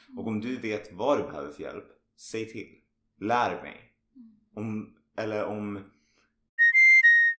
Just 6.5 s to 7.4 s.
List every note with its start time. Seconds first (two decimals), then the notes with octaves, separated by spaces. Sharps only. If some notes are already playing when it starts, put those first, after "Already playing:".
6.59 A#6
6.73 C7
7.03 A#6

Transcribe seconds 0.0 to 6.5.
Och om du vet vad du behöver för hjälp, säg till. Lär mig. Om, eller om,